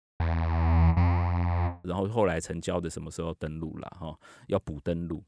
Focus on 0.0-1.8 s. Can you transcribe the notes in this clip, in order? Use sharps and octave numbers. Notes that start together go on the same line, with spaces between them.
E2
F2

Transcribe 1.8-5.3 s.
然后后来成交的什么时候登录啦？哈，要补登录。